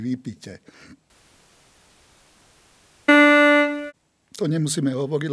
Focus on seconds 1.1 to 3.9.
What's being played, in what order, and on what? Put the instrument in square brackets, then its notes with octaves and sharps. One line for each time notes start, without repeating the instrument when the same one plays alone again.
[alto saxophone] D4